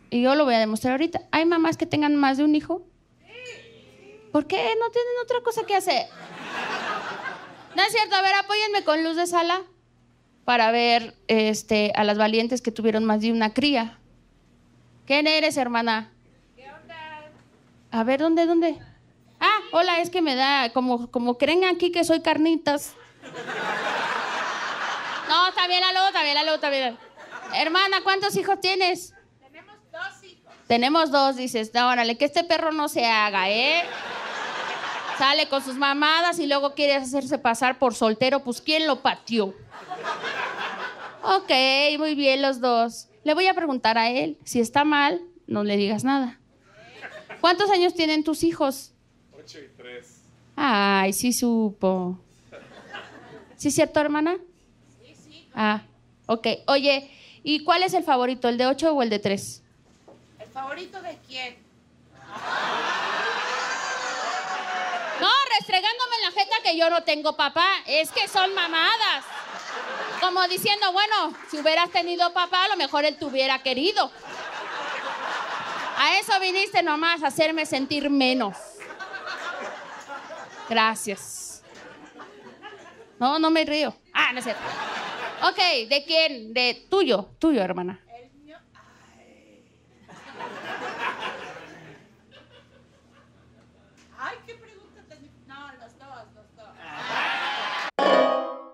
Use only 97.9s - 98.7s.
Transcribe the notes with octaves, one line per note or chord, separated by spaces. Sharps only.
C4 C#4 E4 D5 D#5